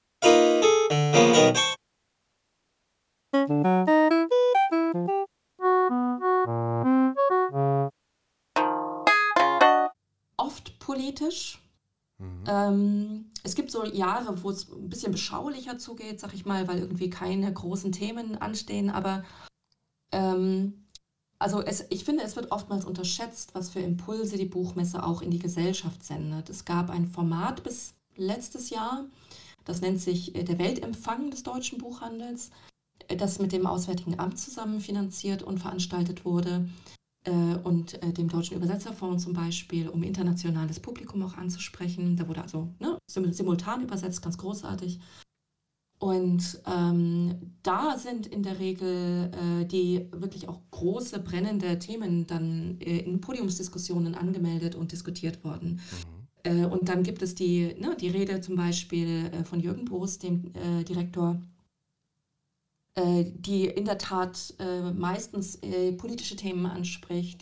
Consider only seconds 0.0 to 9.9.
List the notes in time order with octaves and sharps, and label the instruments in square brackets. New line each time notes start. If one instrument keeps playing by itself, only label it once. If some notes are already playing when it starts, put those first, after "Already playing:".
[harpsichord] A#3 D#4 F4 B4 F5
G#4 A4
D3
C#3 F3 A#3 B3
B1 D#3 B3 A#4 B4
C5 G5 A5 C#6
[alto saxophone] C#4
D3
F#3
D#4
E4
B4
G5
E4
F3
G4
[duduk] F#4
B3
F#4
A#2
C4
C#5
F#4
C#3
[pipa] D#3 F3
G#4
C#3 F4
D4 F#4 D#5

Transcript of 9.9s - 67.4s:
oft politisch. Mhm. Ähm, es gibt so Jahre, wo es ein bisschen beschaulicher zugeht, sag ich mal, weil irgendwie keine großen Themen anstehen. Aber ähm, also es, ich finde, es wird oftmals unterschätzt, was für Impulse die Buchmesse auch in die Gesellschaft sendet. Es gab ein Format bis letztes Jahr, das nennt sich äh, der Weltempfang des deutschen Buchhandels, äh, das mit dem Auswärtigen Amt zusammen finanziert und veranstaltet wurde und äh, dem Deutschen Übersetzerfonds zum Beispiel, um internationales Publikum auch anzusprechen. Da wurde also ne, simultan übersetzt, ganz großartig. Und ähm, da sind in der Regel äh, die wirklich auch große, brennende Themen dann äh, in Podiumsdiskussionen angemeldet und diskutiert worden. Mhm. Äh, und dann gibt es die, ne, die Rede zum Beispiel äh, von Jürgen Boos, dem Direktor äh, die in der Tat äh, meistens äh, politische Themen anspricht.